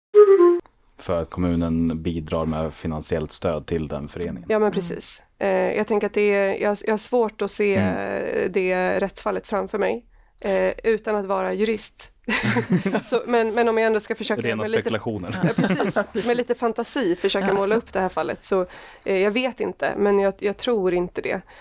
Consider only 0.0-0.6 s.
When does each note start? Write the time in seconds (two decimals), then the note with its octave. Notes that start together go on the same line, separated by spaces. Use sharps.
0.15 G#4
0.27 G4
0.38 F4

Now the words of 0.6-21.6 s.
För att kommunen bidrar med finansiellt stöd till den föreningen. Ja men precis. Eh, jag tänker att det är, jag, jag har svårt att se eh, det rättsfallet framför mig. Eh, utan att vara jurist. Så, men, men om jag ändå ska försöka Rena med lite, spekulationer. ja, precis, med lite fantasi försöka måla upp det här fallet. Så eh, jag vet inte, men jag, jag tror inte det.